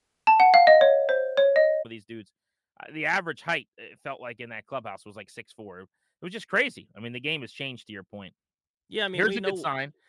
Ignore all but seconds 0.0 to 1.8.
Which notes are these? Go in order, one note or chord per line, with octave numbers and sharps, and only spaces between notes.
A5
F#5
F5
D#5
C#5
C5
C#5
D#5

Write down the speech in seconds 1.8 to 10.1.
of these dudes, uh, the average height it felt like in that clubhouse was like six four. Was just crazy. I mean, the game has changed to your point. Yeah, I mean, here's a know... good sign.